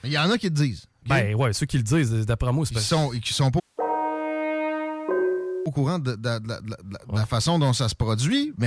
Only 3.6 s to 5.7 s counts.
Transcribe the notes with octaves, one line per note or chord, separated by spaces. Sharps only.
D#4 A#4 C#5 F#5 A#5
F#4 C#5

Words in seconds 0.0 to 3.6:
Il y en a qui le disent. Ben, ouais, ceux qui le disent, d'après moi, c'est Ils pas sont, qui sont pas